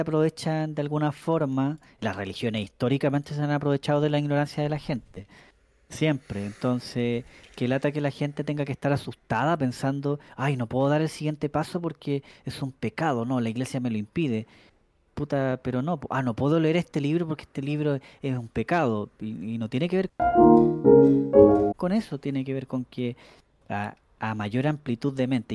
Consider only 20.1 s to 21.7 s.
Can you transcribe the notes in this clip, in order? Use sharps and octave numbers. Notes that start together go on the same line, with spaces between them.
F5
D#3 A#3 F4
C#3 G#3 C#4 A#4
G#2 G#3 D#4 C#5
F5